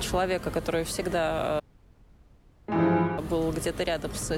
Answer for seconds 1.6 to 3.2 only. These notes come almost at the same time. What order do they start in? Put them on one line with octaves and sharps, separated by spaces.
G#3 E3 G2 F3